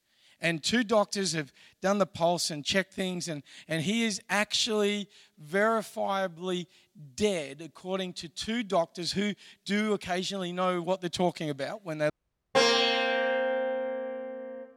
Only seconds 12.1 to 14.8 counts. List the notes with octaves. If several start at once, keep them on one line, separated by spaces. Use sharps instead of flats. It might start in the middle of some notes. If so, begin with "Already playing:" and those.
A#3 C4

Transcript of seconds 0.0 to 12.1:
And two doctors have done the pulse and checked things, and, and he is actually verifiably dead, according to two doctors who do occasionally know what they're talking about when they're